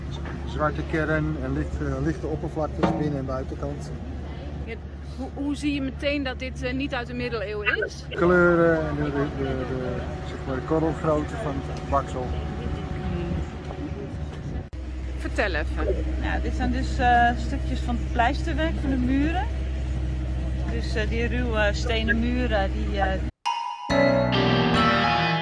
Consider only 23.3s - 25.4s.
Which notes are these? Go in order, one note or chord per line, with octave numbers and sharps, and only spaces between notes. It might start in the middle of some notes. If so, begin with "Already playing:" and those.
G#5 A#5 B5
B1 C#4 D5 E5 B6
E2 A#2 G4
D#2 G3 C#6 E6 F#7
E3 G#5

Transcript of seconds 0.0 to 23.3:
zwarte kern en licht, lichte oppervlaktes binnen- en buitenkant. Hoe, hoe, zie je meteen dat dit uh, niet uit de middeleeuwen is? De kleuren en de, de, de, de, zeg maar de korrelgrootte van het baksel. Vertel even. Ja, dit zijn dus uh, stukjes van het pleisterwerk van de muren. Dus uh, die ruwe stenen muren die, ja,